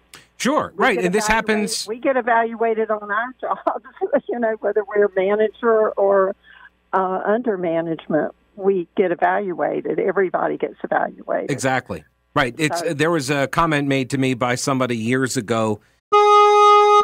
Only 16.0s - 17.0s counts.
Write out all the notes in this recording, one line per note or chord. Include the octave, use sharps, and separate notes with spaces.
G#4 D#6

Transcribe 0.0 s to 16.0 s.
Sure, We right, and this happens. We get evaluated on our jobs, you know, whether we're manager or uh, under management. We get evaluated. Everybody gets evaluated. Exactly. Right. It's So- there was a comment made to me by somebody years ago